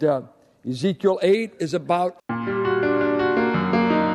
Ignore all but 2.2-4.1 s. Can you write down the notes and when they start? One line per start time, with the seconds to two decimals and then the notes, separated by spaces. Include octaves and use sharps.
2.29 A#2
2.47 G3
2.65 F#4
2.83 D4
3.01 D4
3.19 F#4
3.37 A#3
3.54 F#2
3.73 A#3
3.90 D#4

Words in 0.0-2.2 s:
uh, Ezekiel 8 is about